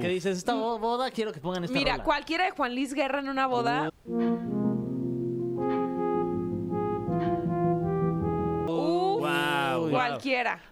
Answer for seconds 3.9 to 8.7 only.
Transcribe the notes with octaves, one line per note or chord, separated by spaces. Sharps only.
F3 A#3
F3
C3 G#3
A#3
C3
F3
F4
F4
C4 G#4
F3
F3 G#4
A#1
G#2
G#2
A#1 G#4
A#1
E3 F4
E2
E2 F4
E3
E1 G4
E3
E1 G#4
E2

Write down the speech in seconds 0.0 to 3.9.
Que dices, esta bo- boda quiero que pongan esta Mira, rola. cualquiera de Juan Luis Guerra en una boda.